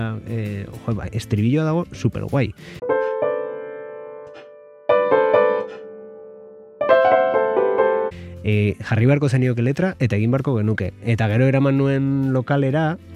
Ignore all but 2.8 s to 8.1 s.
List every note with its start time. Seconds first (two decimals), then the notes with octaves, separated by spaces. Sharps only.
2.82 B4
2.89 A4 C5
3.22 B4 D5
4.89 B4 D5
5.11 A4 C5
5.34 B4 D5
6.81 D5
6.89 C5 E5
7.05 F#5
7.12 C5 E5
7.34 A4 C5
7.56 G4 B4
7.78 A4 C5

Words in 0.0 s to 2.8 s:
e, jo, ba, estribilloa dago super guai.